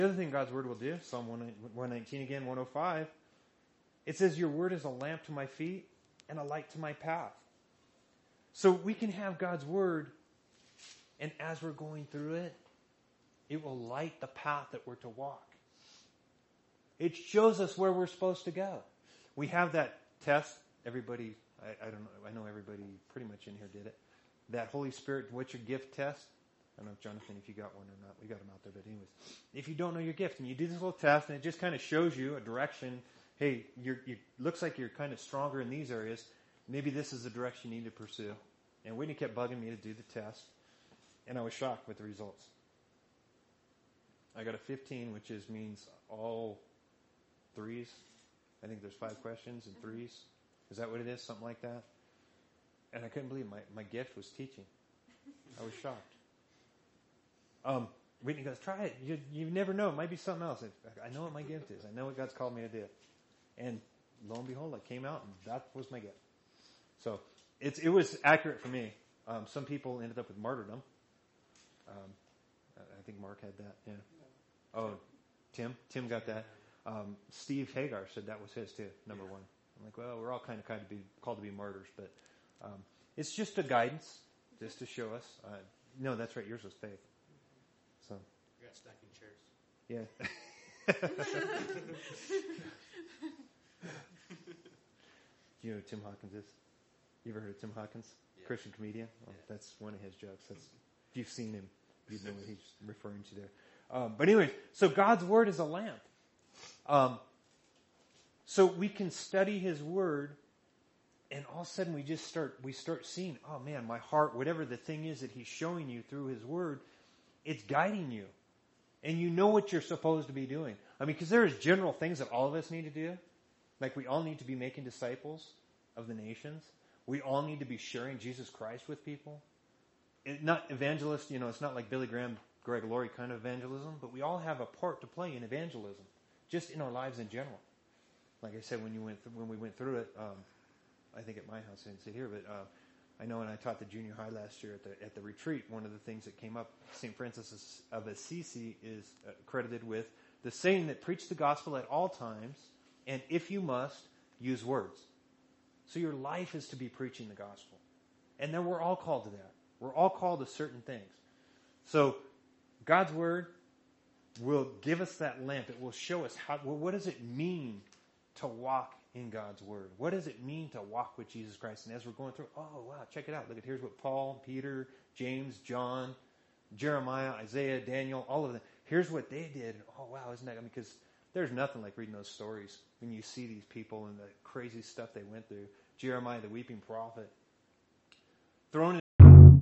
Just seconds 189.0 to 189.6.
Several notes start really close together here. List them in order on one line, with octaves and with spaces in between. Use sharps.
F2 C#3 A#3